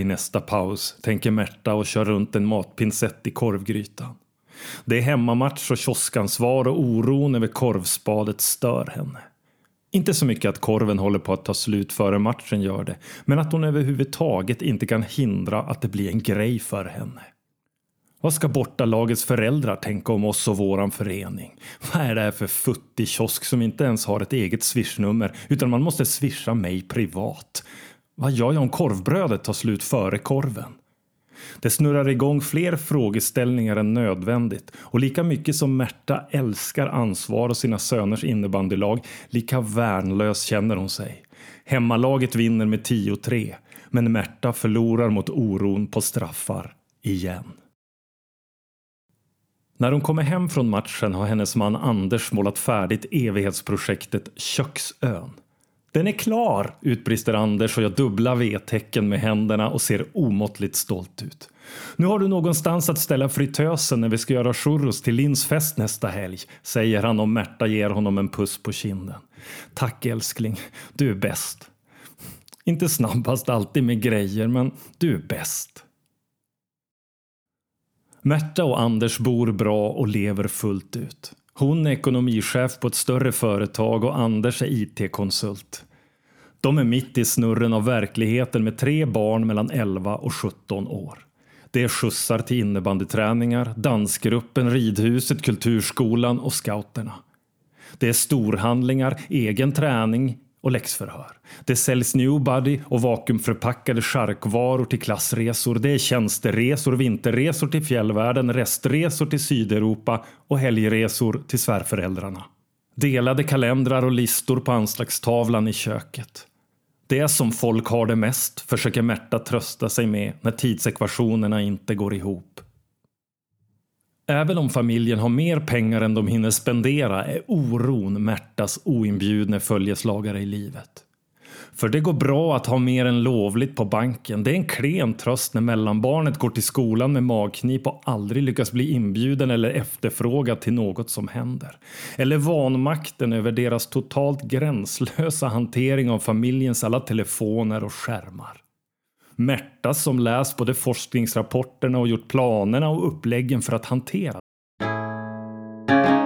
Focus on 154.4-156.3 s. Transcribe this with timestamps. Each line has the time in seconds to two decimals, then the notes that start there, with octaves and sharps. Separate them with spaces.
154.80 A2 E4 G#4
155.88 C#3 C#4 D5
156.04 G#3 C#4 D#4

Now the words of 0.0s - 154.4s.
i nästa paus, tänker Märta och kör runt en matpinsett i korvgrytan. Det är hemmamatch och kioskansvar och oron över korvspadet stör henne. Inte så mycket att korven håller på att ta slut före matchen gör det, men att hon överhuvudtaget inte kan hindra att det blir en grej för henne. Vad ska bortalagets föräldrar tänka om oss och våran förening? Vad är det här för futtig kiosk som inte ens har ett eget swishnummer utan man måste swisha mig privat? Vad gör jag om korvbrödet tar slut före korven? Det snurrar igång fler frågeställningar än nödvändigt och lika mycket som Märta älskar ansvar och sina söners innebandylag, lika värnlös känner hon sig. Hemmalaget vinner med 10-3, men Märta förlorar mot oron på straffar igen. När hon kommer hem från matchen har hennes man Anders målat färdigt evighetsprojektet Köksön. Den är klar! utbrister Anders och gör dubbla V-tecken med händerna och ser omåttligt stolt ut. Nu har du någonstans att ställa fritösen när vi ska göra churros till Lins fest nästa helg, säger han och Märta ger honom en puss på kinden. Tack älskling, du är bäst. Inte snabbast alltid med grejer, men du är bäst. Märta och Anders bor bra och lever fullt ut. Hon är ekonomichef på ett större företag och Anders är IT-konsult. De är mitt i snurren av verkligheten med tre barn mellan 11 och 17 år. Det är skjutsar till innebandyträningar, dansgruppen, ridhuset, kulturskolan och scouterna. Det är storhandlingar, egen träning, och läxförhör. Det säljs newbody och vakuumförpackade charkvaror till klassresor. Det är tjänsteresor, vinterresor till fjällvärlden, restresor till Sydeuropa och helgresor till svärföräldrarna. Delade kalendrar och listor på anslagstavlan i köket. Det som folk har det mest försöker Märta trösta sig med när tidsekvationerna inte går ihop. Även om familjen har mer pengar än de hinner spendera är oron Märtas oinbjudne följeslagare i livet. För det går bra att ha mer än lovligt på banken. Det är en klen tröst när mellanbarnet går till skolan med magknip och aldrig lyckas bli inbjuden eller efterfrågad till något som händer. Eller vanmakten över deras totalt gränslösa hantering av familjens alla telefoner och skärmar. Märta som läst både forskningsrapporterna och gjort planerna och uppläggen för att hantera